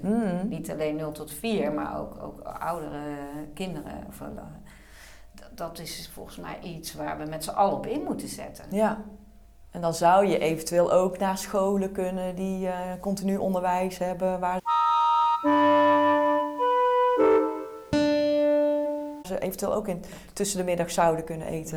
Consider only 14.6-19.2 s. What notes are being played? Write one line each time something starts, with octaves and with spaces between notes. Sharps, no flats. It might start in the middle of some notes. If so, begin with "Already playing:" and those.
A#5 D#6 E6
D4 D5 B5
B4 B5
D#4 G4 A4 C5
D4